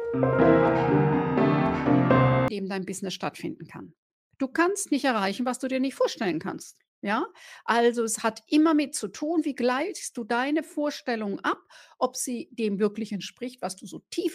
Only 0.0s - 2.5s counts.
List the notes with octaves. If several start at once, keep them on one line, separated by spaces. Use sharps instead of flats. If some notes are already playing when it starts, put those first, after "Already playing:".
Already playing: A#4
C3
C5
A#4
E3 A#3 E4 C5
E2 A#4
D3 G3
F2
D3 A3 D4 G4
F2
C3 F3 A#3 D4
C2 C5